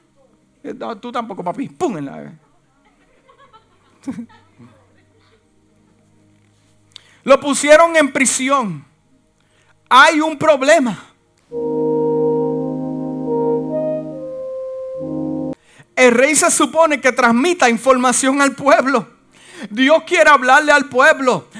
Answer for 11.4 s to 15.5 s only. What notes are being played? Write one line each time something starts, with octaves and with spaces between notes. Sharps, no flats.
D#2 D#3 C4 D#4 A#4
A#4
D#5
C5
F2 D#3 C4 D#4